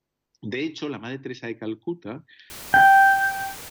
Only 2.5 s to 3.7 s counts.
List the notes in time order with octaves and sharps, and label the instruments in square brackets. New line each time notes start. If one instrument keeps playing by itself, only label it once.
[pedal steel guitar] G5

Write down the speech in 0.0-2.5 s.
De hecho, la Madre Teresa de Calcuta